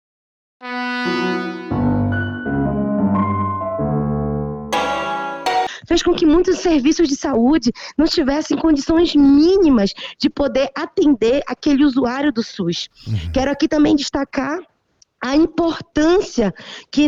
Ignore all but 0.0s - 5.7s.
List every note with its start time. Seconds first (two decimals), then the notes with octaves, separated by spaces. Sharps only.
0.63 B3
1.05 F#3 E4
1.71 G1
2.12 F#6
2.46 C#2
2.65 G#3
2.98 G2
3.15 C6
3.61 E5
3.79 D2
4.73 E3 G3 C#4
5.46 F#4 A#4 F#5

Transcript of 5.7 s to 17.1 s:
fez com que muitos serviços de saúde não tivessem condições mínimas de poder atender aquele usuário do SUS. Uhum. Quero aqui também destacar a importância que